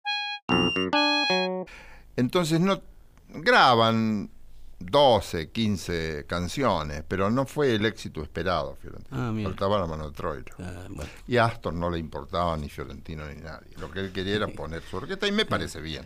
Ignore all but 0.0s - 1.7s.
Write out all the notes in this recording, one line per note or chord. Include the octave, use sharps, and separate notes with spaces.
G#5
B1 F2 F7
F#2
D4 G#5
F#3